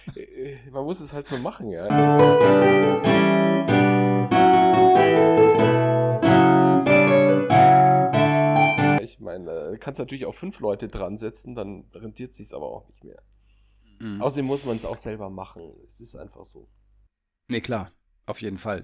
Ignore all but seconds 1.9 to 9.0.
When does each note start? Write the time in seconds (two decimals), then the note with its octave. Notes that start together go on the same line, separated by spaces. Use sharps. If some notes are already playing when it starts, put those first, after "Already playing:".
Already playing: D3 A3 D4
1.98 A4
2.19 B4
2.40 C#3 G3 D4 B4
2.62 G4
2.83 A4
3.04 E3 G3 C#4 E4
3.68 B2 G3 B3 D4
4.31 F#3 C#4 E4 F#4
4.53 F#4
4.73 F#4
4.95 E3 B3 E4 G4
5.16 A4
5.37 A4
5.55 A4
5.58 B2 A3 E4 B4
6.22 C#3 F#3 C#4 E4
6.86 C#3 G3 D4 D5
7.07 C#5
7.28 B4
7.50 C#3 F#3 C#4 E4 F#5
8.13 D3 A3 E4 E5
8.56 G5
8.77 D3 G3 D4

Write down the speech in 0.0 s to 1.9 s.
äh, man muss es halt so machen, ja.